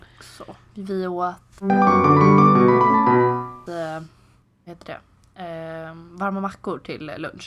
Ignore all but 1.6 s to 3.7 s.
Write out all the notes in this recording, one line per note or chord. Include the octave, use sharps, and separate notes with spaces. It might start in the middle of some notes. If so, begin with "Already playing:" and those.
Already playing: G3
B3 G5
D6
F#2 C#6
D3 D6
B5
G3 C#6
B3 D6
B2 C#6
B5
A3
B5
C#4 A5
B2 B5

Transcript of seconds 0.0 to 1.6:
också. Vi åt,